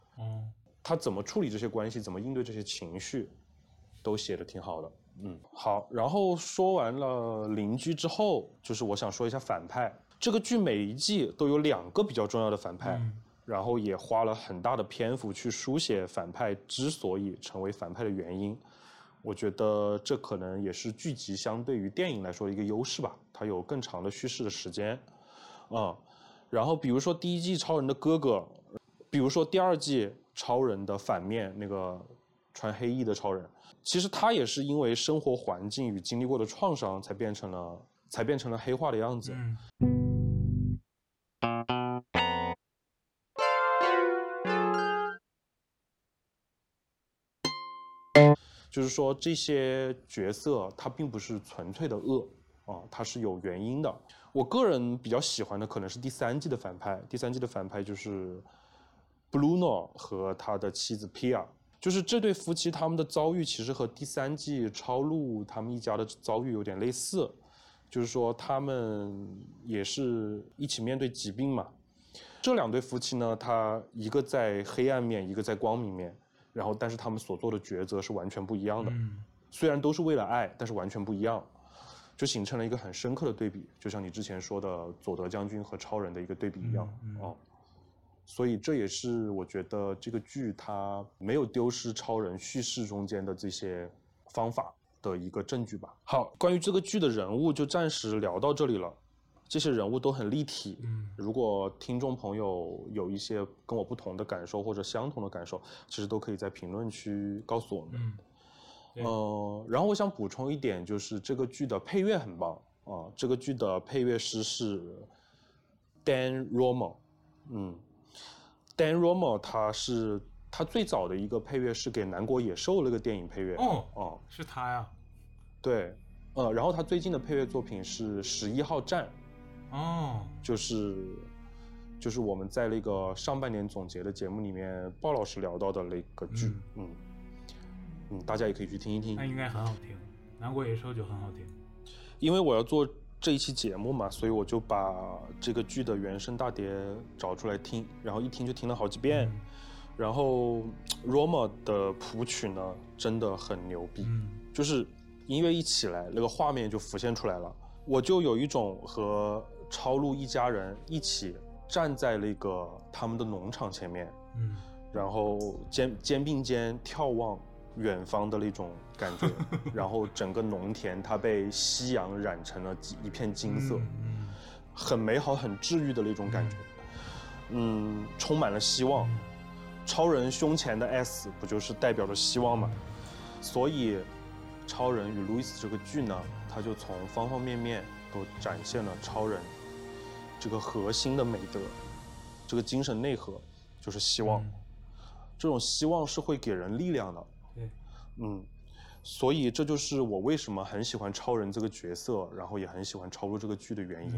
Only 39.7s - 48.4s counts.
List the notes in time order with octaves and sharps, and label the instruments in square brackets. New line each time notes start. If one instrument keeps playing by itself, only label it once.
[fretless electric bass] G1 B2 B3
[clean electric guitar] A#2
B2
F2 B3 G#4 A#5
[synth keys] A4 D5 F5 [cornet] C5
[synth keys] F4 F#4 B4
[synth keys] F#3 F4 A4 [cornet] G#4
[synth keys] F6 G6
[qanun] C6
[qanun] D3 [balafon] D5